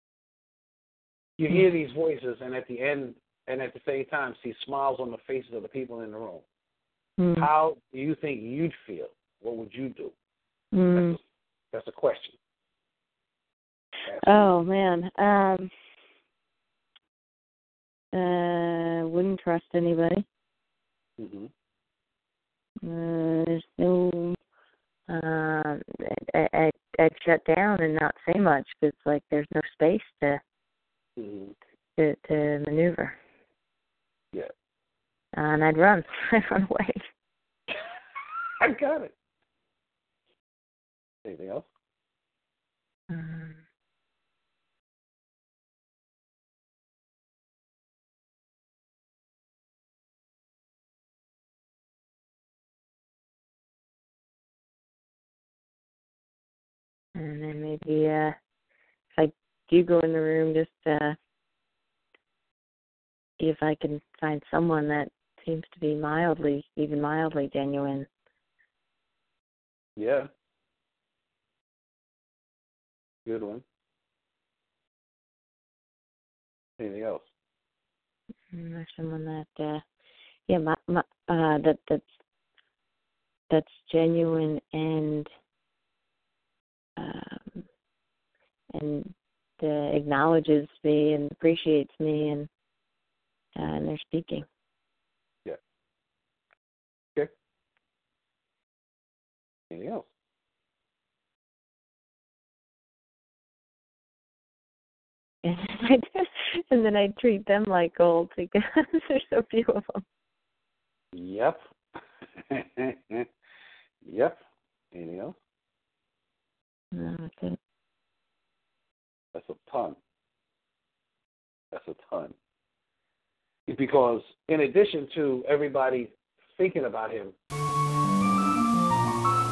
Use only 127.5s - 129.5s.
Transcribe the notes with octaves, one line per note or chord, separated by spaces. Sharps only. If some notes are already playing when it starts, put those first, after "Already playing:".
D3 C#6
D3
D4
G3
A2 D6
D4 E6
A#3 D6
F3
A#2 A#5
A#2 C#6
C#4 E6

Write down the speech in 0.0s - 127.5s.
You hear these voices, and at the end, and at the same time, see smiles on the faces of the people in the room. Mm. How do you think you'd feel? What would you do? Mm. That's, a, that's a question. Ask Oh man. Um uh wouldn't trust anybody. me. Mhm. Uh, there's no uh I, I I'd shut down and not say much because like there's no space to Mhm. to to maneuver. Yeah. and I'd run. I'd run away. I got it. Anything else? Um, and then maybe uh if I do go in the room just uh if I can find someone that seems to be mildly, even mildly genuine. Yeah. Good one. Anything else? Or someone that, uh, yeah, my, my, uh, that that's that's genuine and um, and uh, acknowledges me and appreciates me and uh, and they're speaking. Yeah. Okay. Anything else? And I and then I treat them like gold because there's so few of them. Yep. yep. Anything else? No, that's it. That's a ton. That's a ton. Because in addition to everybody thinking about him